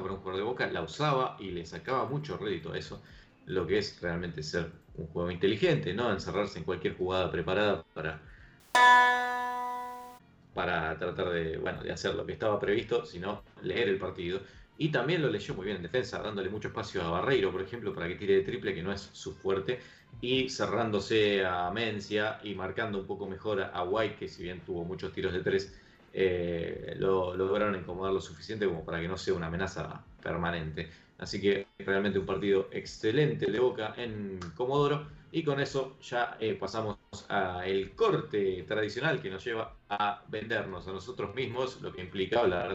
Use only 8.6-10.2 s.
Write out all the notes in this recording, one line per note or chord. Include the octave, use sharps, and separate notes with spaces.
B3